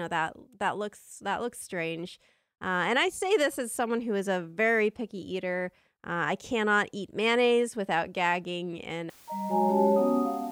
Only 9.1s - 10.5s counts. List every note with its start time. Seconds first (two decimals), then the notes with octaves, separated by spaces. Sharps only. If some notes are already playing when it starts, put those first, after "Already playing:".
9.28 G3 D#5 A#5
9.48 F#3 G#3 F#4 C#5 G#5 A#5
9.68 G#3 C#4 F#4 G4 C#5 A5
9.96 B3 C#4 F#5 D#6
10.25 F5